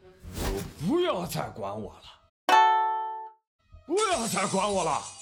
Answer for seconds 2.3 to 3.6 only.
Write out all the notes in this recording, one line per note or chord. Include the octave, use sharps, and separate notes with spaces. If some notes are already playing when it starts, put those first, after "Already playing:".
F#4 A4